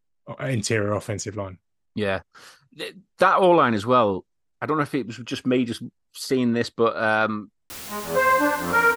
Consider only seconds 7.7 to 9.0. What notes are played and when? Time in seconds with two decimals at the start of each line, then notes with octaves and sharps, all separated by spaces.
7.89 G#3
8.00 E2
8.16 C5
8.40 D4
8.57 F2
8.72 A#4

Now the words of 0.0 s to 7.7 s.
uh, interior offensive line. Yeah, that all line as well. I don't know if it was just me just seeing this, but um,